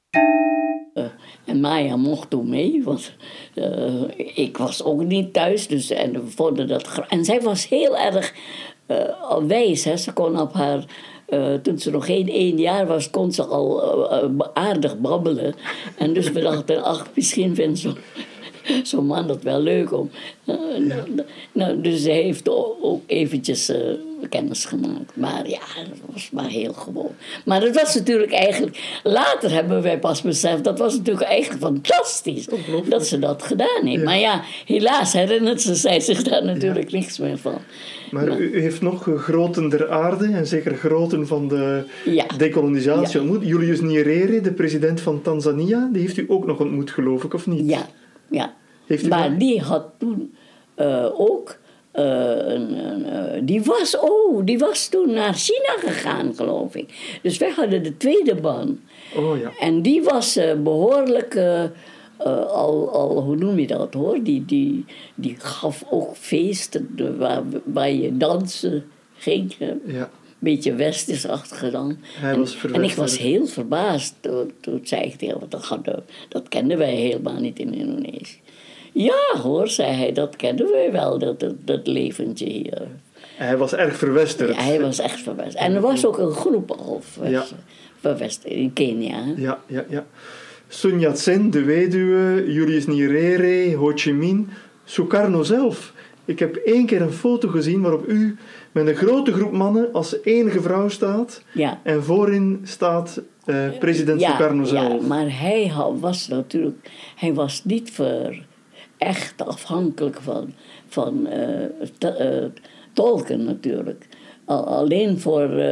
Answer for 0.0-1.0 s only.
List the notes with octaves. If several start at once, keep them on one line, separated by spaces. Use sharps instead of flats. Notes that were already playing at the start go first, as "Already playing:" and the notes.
D4 D#4 E5 G5 A#6 D#7